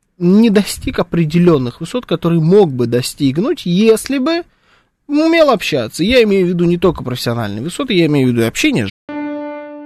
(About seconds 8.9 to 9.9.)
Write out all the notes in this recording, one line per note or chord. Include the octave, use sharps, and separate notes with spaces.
D4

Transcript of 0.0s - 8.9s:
не достиг определенных высот, которые мог бы достигнуть, если бы умел общаться. Я имею в виду не только профессиональные высоты, я имею в виду и общение с